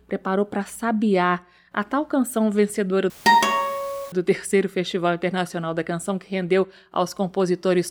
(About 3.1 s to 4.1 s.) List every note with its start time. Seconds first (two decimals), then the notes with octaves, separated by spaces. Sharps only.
3.26 A#5
3.42 C#5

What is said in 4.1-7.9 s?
do terceiro Festival Internacional da Canção que rendeu aos compositores